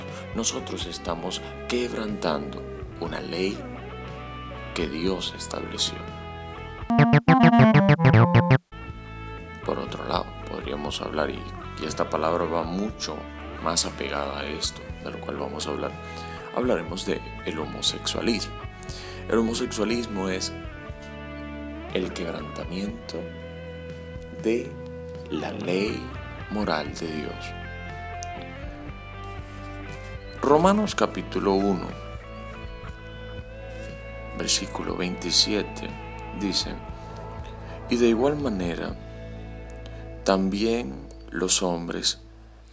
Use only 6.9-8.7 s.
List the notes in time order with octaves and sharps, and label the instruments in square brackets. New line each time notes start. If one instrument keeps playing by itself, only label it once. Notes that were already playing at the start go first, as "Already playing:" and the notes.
Already playing: [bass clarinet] A#3
[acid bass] D3
D3
[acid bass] E3 [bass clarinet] C4
[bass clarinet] A#3
[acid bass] E3
[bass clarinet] A#3
[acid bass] C3
[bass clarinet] A3
[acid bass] D3 [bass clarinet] G3
[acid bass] D3
[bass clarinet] E3
[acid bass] C3
A2
[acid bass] A#2 [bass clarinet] F3
[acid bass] A#2
C3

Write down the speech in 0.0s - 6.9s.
nosotros estamos quebrantando una ley que Dios estableció.